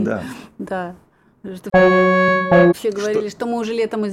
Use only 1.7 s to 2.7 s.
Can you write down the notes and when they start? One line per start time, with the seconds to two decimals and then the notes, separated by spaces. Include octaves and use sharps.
1.74 F#3 C#5
2.51 F3 C#5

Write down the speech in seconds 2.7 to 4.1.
все говорили, что... что мы уже летом из